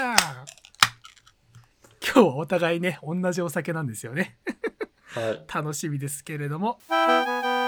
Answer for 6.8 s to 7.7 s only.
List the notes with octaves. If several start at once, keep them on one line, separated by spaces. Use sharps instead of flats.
E4 G5
B3 G5
B3 G#5
B3 G5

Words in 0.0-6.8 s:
今日はお互いね同じお酒なんですよね。はい。楽しみですけれども。